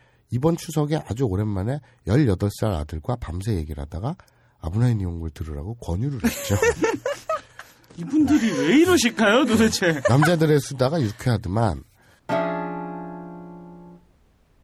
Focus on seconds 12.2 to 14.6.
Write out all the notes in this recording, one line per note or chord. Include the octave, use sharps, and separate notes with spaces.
F3 C#4 D4 G#4 E5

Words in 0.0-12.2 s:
이번 추석에 아주 오랜만에 18살 아들과 밤새 얘기를 하다가 아브나인 이용을 들으라고 권유를 했죠. 이분들이 왜 이러실까요, 도대체? 남자들의 수다가 유쾌하더만